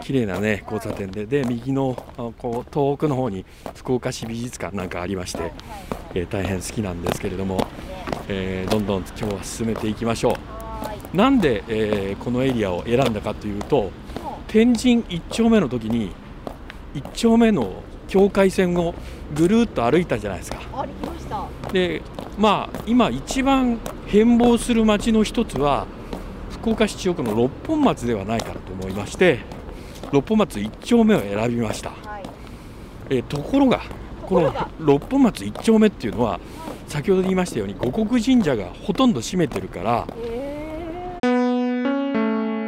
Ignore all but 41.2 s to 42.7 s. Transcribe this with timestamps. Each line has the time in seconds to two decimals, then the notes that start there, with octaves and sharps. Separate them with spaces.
41.23 B3
41.85 C#4
42.14 A3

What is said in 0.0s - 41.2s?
綺麗なね交差点でで右のあこう遠くの方に福岡市美術館なんかありまして、はいえー大変好きなんですけれども、はいね。えーどんどん今日は進めていきましょはうなんで、えーこのエリアを選んだかというと 天神1丁目の時に 1丁目の境界線を ぐるっと歩いたじゃないですか。う歩きました。でまあ今一番変貌する街の一つは福岡市中央区の六本松ではないかなと思いまして 六本松1丁目を選びました、はい。えーところが この六本松1丁目っていうのは 先ほど言いましたように五国神社がほとんど占めてるからへ